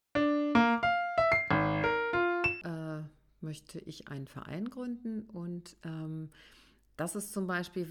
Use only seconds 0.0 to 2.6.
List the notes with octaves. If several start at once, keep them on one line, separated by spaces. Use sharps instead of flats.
D4
A#3
F5
E5
C7
G#1
A#4
F4
E7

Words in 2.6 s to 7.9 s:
äh, möchte ich einen Verein gründen und ähm, das ist zum Beispiel